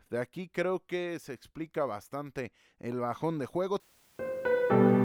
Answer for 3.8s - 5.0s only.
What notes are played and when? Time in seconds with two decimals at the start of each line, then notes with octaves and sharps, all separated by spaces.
4.19 C5
4.45 B4
4.70 B2 G3 A4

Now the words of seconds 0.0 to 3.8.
De aquí creo que se explica bastante el bajón de juego.